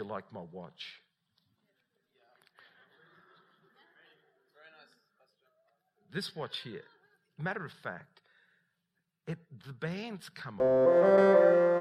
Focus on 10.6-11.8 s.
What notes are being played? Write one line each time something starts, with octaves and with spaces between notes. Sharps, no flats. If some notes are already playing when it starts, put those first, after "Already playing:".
Already playing: C3
F3
G3
G3
F3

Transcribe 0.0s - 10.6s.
like my watch? This watch here, matter of fact, it, the bands come